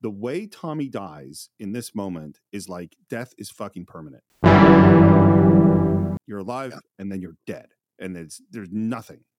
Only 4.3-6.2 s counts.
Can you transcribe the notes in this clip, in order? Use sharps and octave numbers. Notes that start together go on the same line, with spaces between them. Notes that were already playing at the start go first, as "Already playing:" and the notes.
G1 F#2 E3 G3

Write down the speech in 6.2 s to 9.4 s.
You're alive and then you're dead. And there's there's nothing.